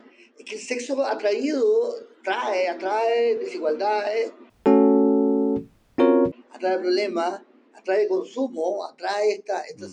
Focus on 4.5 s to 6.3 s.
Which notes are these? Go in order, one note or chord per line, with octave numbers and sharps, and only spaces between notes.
A3 C#4 F#4 A4
C4 C#4 F4 F#4 A#4 C#5